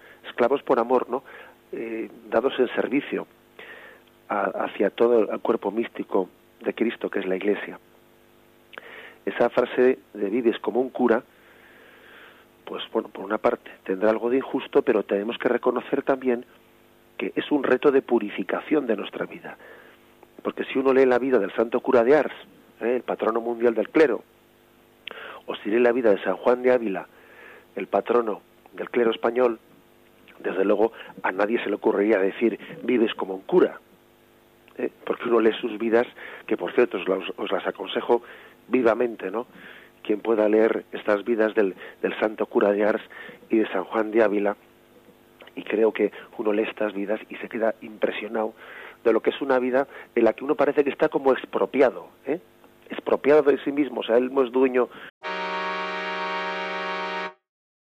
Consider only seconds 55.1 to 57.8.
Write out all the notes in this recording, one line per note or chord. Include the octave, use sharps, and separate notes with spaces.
F#3 D#4 G4 A#4 C#5